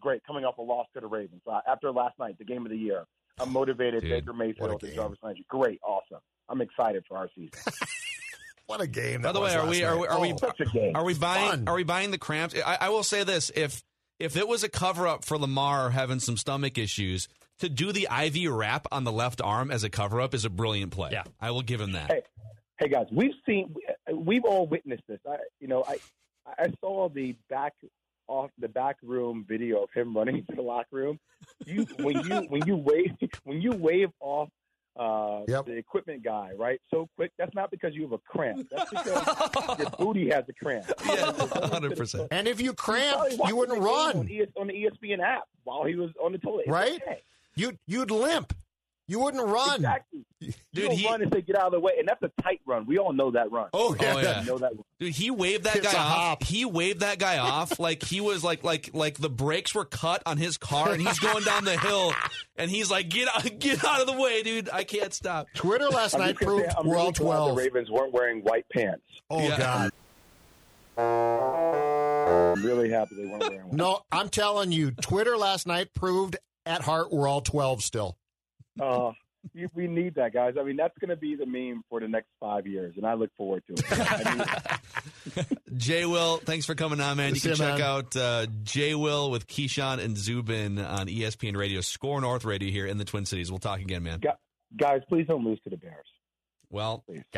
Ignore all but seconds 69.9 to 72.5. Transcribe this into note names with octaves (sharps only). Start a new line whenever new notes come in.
A#2
C3
E3
D3
F2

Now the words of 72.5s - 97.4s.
I'm really happy they weren't wearing. White. No, I'm telling you, Twitter last night proved at heart we're all 12 still. Uh, you, we need that, guys. I mean, that's going to be the meme for the next five years, and I look forward to it. I mean, Jay Will, thanks for coming on, man. You can check man. out uh, Jay Will with Keyshawn and Zubin on ESPN Radio, SKOR North Radio here in the Twin Cities. We'll talk again, man. guys, please don't lose to the Bears. Well, the,